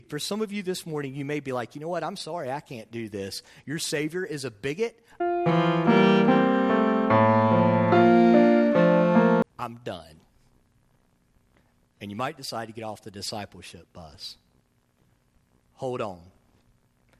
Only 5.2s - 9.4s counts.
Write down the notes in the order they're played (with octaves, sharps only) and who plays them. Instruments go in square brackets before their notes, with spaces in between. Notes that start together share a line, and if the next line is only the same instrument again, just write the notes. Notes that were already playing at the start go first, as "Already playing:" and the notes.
Already playing: [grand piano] F4
[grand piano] E3 [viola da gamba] F3
[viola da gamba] G3 [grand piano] A#3
[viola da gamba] G3 [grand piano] C4
[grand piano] A3
[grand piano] A2 [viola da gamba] A#3
[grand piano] F3
[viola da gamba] A#3 [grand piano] F4
[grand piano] D4
[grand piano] F3 [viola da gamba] A3
[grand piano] A#3